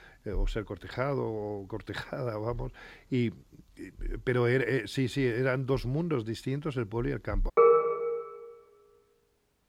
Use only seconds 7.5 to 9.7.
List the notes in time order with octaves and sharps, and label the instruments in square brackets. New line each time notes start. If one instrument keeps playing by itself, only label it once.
[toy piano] G#4 A#4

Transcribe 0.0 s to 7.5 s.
eh, o ser cortejado o cortejada, vamos. Y, pero era- eh, sí, sí, eran dos mundos distintos, el pueblo y el campo.